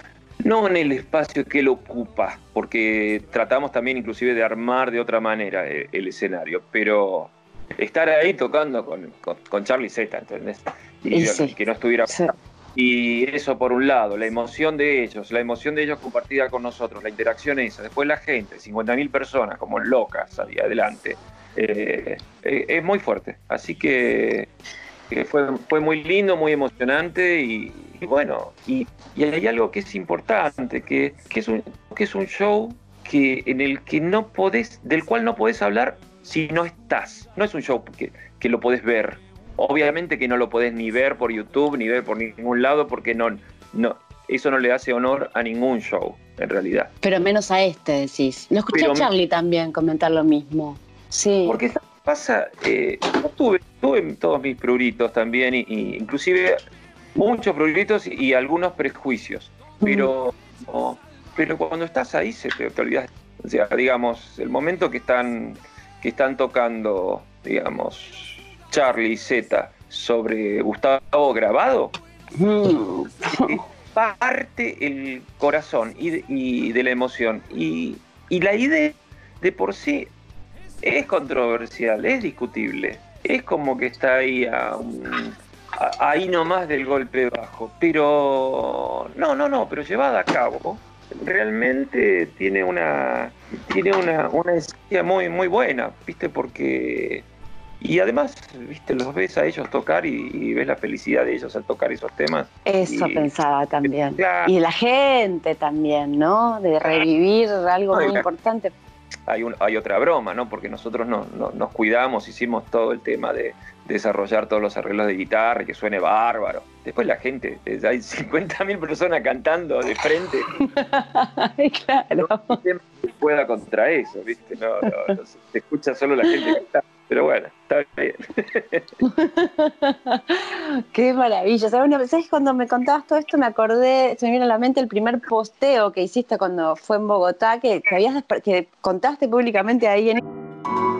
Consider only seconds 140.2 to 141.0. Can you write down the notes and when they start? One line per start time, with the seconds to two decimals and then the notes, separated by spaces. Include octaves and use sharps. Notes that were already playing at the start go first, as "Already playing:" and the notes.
Already playing: G2 D#3 G3 A#3
140.65 A2 F#3 A#3 B5 C#6
140.76 B5 C#6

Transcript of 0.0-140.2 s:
no en el espacio que él ocupa, porque tratamos también inclusive de armar de otra manera el, eh, el escenario, pero estar ahí tocando con, con, Charlie Z, ¿entendés? Y, que no estuviera. Y eso por un lado, la emoción de ellos, la emoción de ellos compartida con nosotros, la interacción esa, después la gente, 50.000 personas como locas ahí adelante, eh, eh, es muy fuerte. Así que, fue, fue muy lindo, muy emocionante y, y bueno, y, y hay algo que es importante, que, que, es un, que es un show que, en el que no podés, del cual no podés hablar si no estás. No es un show que, que lo podés ver. Obviamente que no lo podés ni ver por YouTube, ni ver por ningún lado, porque no, no, eso no le hace honor a ningún show, en realidad. Pero menos a este, decís. Lo escuché Pero- a Charlie también comentar lo mismo. Sí. Porque ¿sabes qué pasa, eh, yo tuve, tuve todos mis pruritos también, y, y inclusive muchos pruritos y, y algunos prejuicios. Pero, pero cuando estás ahí se te, te olvidas. O sea, digamos, el momento que están, que están tocando, digamos, Charlie y Z sobre Gustavo grabado, Mm. parte el corazón y de, y de la emoción. Y, y la idea de por sí es controversial, es discutible. Es como que está ahí a un- a- ahí nomás del golpe bajo. Pero no, no, no, pero llevada a cabo, realmente tiene una tiene una, una esencia muy, muy buena, ¿viste? Porque y además, viste, los ves a ellos tocar y, y ves la felicidad de ellos al tocar esos temas. Eso Y- pensaba también. Claro. Y de la gente también, ¿no? De revivir algo muy importante. hay, un- hay otra broma, ¿no? Porque nosotros no, no- nos cuidamos, hicimos todo el tema de desarrollar todos los arreglos de guitarra y que suene bárbaro. Después la gente, hay 50.000 personas cantando de frente, claro. no que pueda contra eso, ¿viste? No, no, no se se escucha solo la gente cantar. Pero bueno, está bien. Qué maravilla. ¿Sabes, ¿sabes? Cuando me contabas todo esto me acordé, se me vino a la mente el primer posteo que hiciste cuando fue en Bogotá, que, que habías que contaste públicamente ahí en